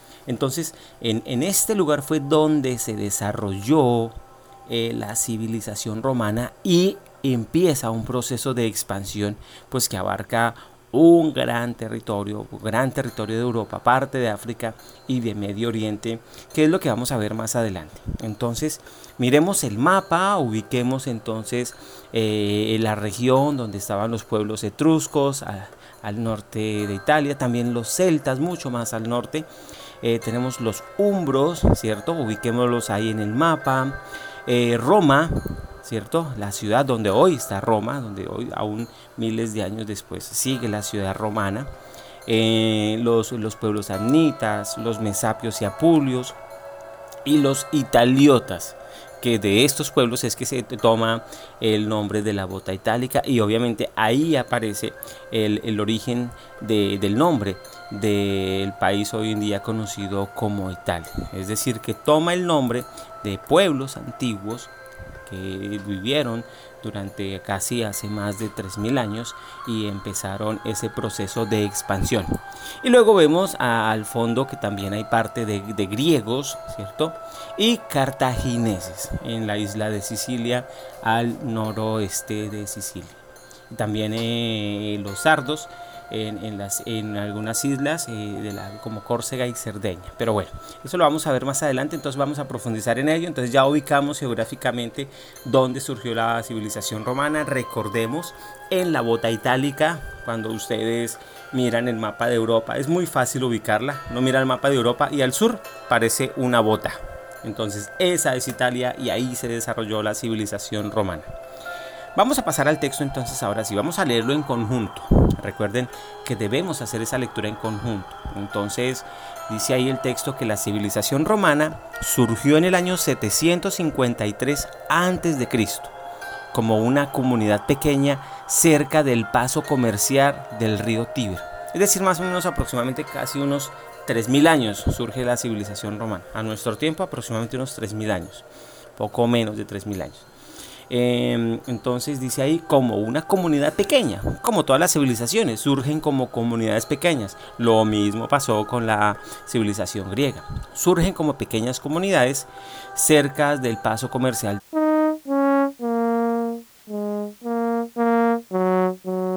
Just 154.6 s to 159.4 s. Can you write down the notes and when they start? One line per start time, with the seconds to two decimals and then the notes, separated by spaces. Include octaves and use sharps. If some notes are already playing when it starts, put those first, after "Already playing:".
154.74 D#4
155.28 C#4
155.82 A#3
156.90 G#3
157.44 A#3
157.97 A#3
158.52 F#3
159.06 F#3